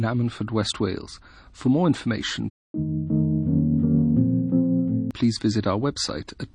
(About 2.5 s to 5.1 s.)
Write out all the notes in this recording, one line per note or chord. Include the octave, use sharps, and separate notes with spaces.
F2 D#3 A3 D#4
F2 D#3 A3 D#4
F2 D#3 F#3 A#3 C#4
F2 D#3 F#3 A#3 C#4
A#2 F3 C4
A#2 F3 C4
A2 A3 C4